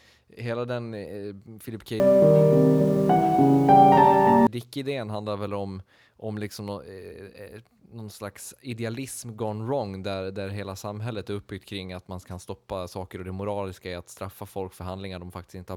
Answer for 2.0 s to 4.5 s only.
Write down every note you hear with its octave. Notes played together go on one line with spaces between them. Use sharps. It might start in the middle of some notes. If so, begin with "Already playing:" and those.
Already playing: C3 G3 D5
D#3
C3
G3
E3 F#5
C#3
G3 G5
A#5
G3 A5
A#2 A#5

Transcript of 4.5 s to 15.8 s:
Dick-idén handlar väl om, om liksom nå, eh, eh, någon slags idealism gone wrong där, där hela samhället är uppbyggt kring att man kan stoppa saker och det moraliska i att straffa folk för handlingar de faktiskt inte har